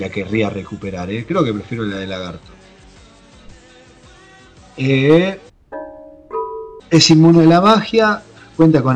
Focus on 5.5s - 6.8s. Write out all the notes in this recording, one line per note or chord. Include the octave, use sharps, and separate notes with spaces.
D4 D#4 F4 C#5 D#5
F#4 G4 A4 B5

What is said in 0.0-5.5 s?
la querría recuperar, eh. creo que prefiero la de lagarto. Eh,